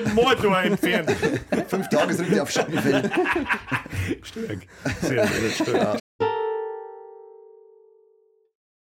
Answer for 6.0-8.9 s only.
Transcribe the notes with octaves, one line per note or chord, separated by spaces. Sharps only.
G4 A4 A#4